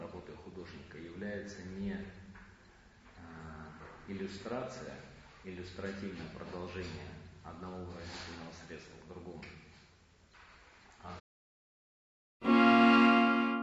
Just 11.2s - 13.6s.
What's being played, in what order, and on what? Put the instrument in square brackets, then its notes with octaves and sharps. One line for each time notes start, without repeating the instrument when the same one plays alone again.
[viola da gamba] A#3 C#4 F4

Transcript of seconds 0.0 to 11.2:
работы художника является не э, иллюстрация, иллюстративное продолжение одного выразительного средства к другому, а